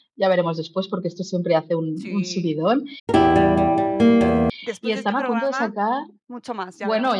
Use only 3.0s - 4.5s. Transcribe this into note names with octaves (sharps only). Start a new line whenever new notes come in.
A#4
E2 E4 G4
G3
G3
G3
A#3
E2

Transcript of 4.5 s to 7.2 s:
después y están este a punto de sacar... Mucho más. Ya bueno, verás.